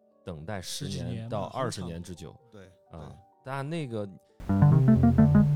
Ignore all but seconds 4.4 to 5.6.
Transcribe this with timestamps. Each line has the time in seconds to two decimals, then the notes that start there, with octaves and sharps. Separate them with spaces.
4.49 G2
4.62 D3
4.72 C3 D#3
4.88 A3
4.96 F2
5.03 A#3
5.18 D3 A3
5.35 G#3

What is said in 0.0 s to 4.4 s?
等待十年年到二十年之久对啊，但那个